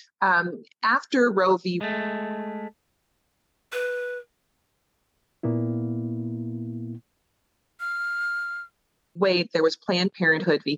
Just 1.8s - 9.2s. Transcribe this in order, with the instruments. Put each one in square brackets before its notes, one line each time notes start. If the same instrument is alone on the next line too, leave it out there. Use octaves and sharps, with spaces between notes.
[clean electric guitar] G#3 A3
[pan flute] B4
[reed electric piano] A#2 A#3 B3 E4
[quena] F6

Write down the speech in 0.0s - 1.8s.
um, after Roe v.